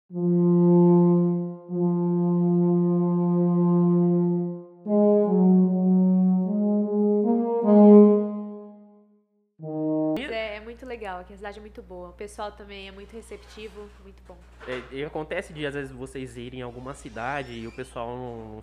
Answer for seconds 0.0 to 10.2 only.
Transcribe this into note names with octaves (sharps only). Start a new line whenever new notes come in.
F3
F3
G#3
F#3
F#3
G#3
G#3
A#3
G#3
D#3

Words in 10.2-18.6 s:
É, mas é, é muito legal aqui. A cidade é muito boa. O pessoal também é muito receptivo, muito bom. É, e acontece de, às vezes, vocês irem em alguma cidade e o pessoal não